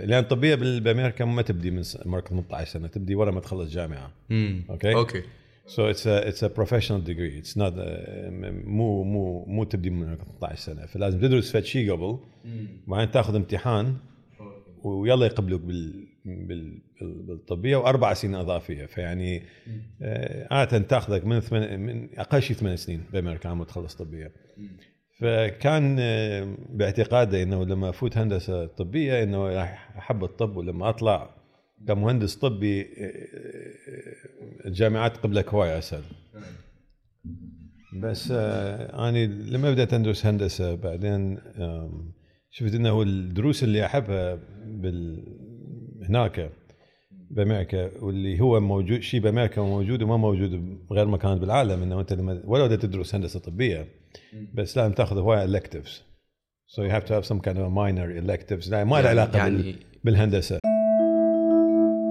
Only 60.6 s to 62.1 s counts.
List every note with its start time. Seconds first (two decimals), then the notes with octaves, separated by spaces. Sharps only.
60.64 A3 E5
60.82 A3
60.99 E4
61.16 E4
61.34 E4
61.51 E4
61.69 A3
61.86 E4